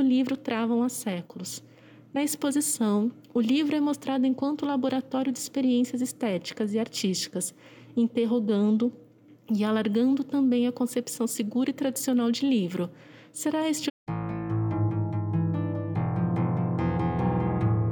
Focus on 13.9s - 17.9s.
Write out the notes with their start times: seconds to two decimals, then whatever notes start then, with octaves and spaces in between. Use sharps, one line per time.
14.08 A1
14.29 A3
14.50 A2
14.71 G#2
14.91 G#2
15.12 G#2
15.33 E3
15.54 D4
15.75 D4
15.95 E1
16.16 F3
16.36 E1
16.57 F3
16.79 E2
16.99 E2
17.19 B1
17.40 G#3
17.61 A2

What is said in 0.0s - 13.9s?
o livro travam há séculos. Na exposição, o livro é mostrado enquanto laboratório de experiências estéticas e artísticas, interrogando e alargando também a concepção segura e tradicional de livro. Será este